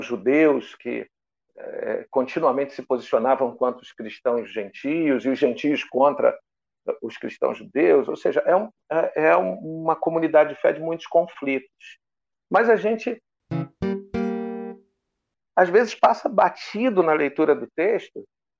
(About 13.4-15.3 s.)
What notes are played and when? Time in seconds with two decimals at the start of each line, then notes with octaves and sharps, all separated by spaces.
13.51 C#3 E3
13.82 G3 A#3
14.14 G3 A#3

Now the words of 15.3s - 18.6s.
às vezes, passa batido na leitura do texto